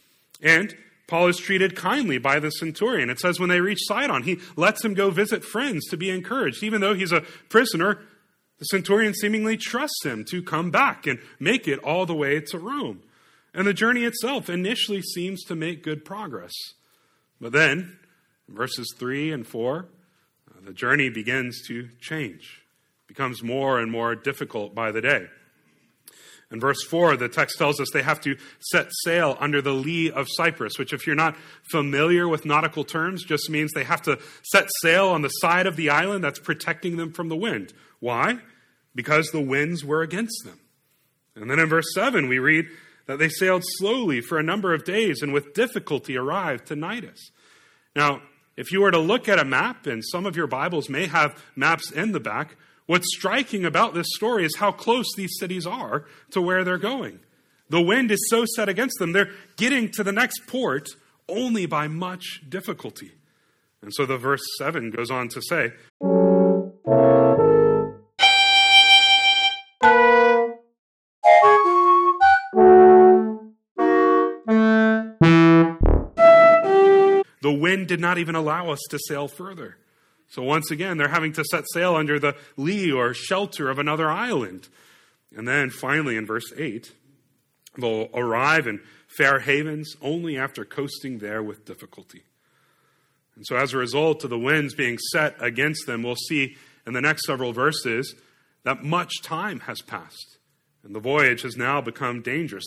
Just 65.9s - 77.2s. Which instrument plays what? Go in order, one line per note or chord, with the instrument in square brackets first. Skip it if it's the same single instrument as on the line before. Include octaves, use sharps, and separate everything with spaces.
[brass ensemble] F#3 G3 C#4 A4
C3 A#3 E4 A4 C#5 E5
G#1 G#2 G#3 A4 A#4
[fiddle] G5
[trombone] A#3 [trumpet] B4 [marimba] A5 F#6
[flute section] D#5 F5 G#5
[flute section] G#4 [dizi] C#6
[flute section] F4
[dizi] G5 [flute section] F#6
[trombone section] A3 [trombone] F#4
[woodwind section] A#3 D#4 F#4
A3
[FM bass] E3
D#1
[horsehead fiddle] E5
G4